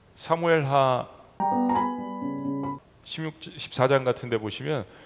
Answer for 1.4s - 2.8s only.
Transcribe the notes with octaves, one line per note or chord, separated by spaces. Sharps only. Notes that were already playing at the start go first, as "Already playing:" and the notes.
Already playing: G3 G5 A#5
B3
A#5
B3 G#5 B5
G3
C#3
C#3
B5